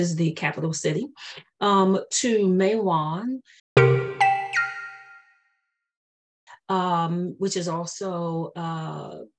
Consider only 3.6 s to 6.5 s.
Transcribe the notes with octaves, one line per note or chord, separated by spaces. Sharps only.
C3 G4 A#4 C6 C#7 D7
G5 B6 E7
F6 A#6 C7 D#7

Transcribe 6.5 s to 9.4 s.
um, which is also uh,